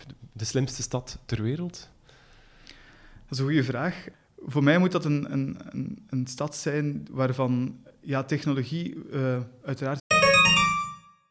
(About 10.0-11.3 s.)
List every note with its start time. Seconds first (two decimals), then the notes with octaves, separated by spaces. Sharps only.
10.11 D#5
10.22 C#5
10.34 D#6
10.45 A#5
10.57 D6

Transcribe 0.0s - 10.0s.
de slimste stad ter wereld? Dat is een goede vraag. Voor mij moet dat een, een, een, een stad zijn waarvan ja, technologie uh, uiteraard